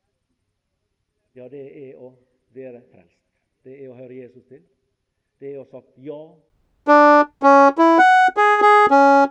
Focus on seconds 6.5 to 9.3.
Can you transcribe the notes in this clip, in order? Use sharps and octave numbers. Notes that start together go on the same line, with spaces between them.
D4
C#4
E4
F#5
G#4
G#4
C#4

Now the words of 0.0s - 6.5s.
Ja, det er å være frelst. Det er å høre Jesus til. Det er å sagt ja